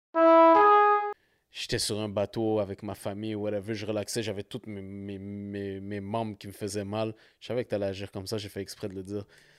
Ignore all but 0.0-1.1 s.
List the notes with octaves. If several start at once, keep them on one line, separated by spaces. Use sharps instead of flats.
E4
G#4